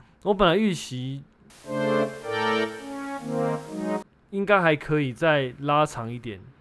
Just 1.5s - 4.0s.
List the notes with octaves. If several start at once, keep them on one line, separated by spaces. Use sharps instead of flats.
C#3 A3 D4 C5
A2 A4 A#4 D5 G5
C#4
D#3 A#3 C4
F#3 G#3 D#4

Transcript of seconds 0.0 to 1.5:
我本来预期